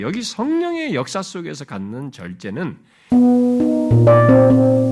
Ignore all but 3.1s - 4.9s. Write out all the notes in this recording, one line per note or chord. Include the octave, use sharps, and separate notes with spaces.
B3
D#4
A#2
D5
C4
C4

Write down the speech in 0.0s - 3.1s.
여기 성령의 역사 속에서 갖는 절제는